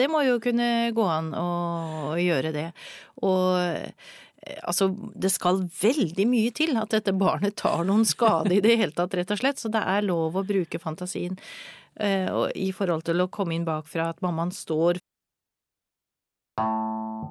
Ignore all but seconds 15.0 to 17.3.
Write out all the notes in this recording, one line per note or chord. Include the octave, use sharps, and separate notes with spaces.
A2